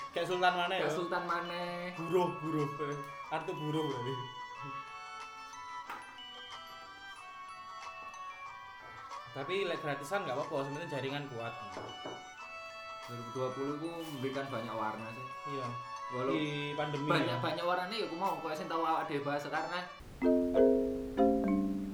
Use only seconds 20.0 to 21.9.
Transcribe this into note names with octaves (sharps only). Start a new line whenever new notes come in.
C4 F4 A4 D#5
C4 G#4 A#4 C5 E5
A3 C#4 G4 C5 F5
G3 D4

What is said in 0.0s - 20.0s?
kayak sultan mana ya Kayak sultan maneh. buruh buruh kartu buruh berarti tapi lek gratisan nggak apa-apa sebenarnya jaringan kuat 2020 itu memberikan banyak warna sih. iya Walau di pandemi banyak ya. banyak warnanya ya aku mau kok sing tahu awak dhewe bahasa karena